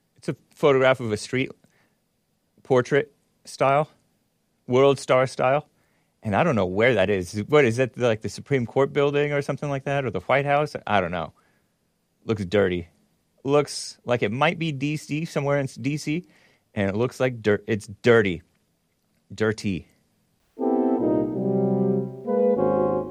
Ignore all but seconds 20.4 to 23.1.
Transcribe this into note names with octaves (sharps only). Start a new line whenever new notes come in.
B3 C4 E4 G4 A4
C2 A#2 D#4
C3 F#3 G3
G#3 A#3 B4
G#1 D#2 C#4 F#4 C5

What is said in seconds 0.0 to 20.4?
It's a photograph of a street portrait style world star style. And I don't know where that is. What is that like the Supreme Court building or something like that or the White House? I don't know. Looks dirty. Looks like it might be DC, somewhere in DC, and it looks like dirt. It's dirty. Dirty.